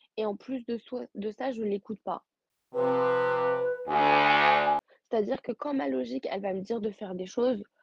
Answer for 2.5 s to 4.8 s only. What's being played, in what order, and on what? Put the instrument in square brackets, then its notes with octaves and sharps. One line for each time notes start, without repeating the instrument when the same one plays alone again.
[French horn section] C3 F3 [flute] B4
[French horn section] D2 [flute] G#5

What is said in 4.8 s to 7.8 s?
C'est-à-dire que quand ma logique, elle va me dire de faire des choses,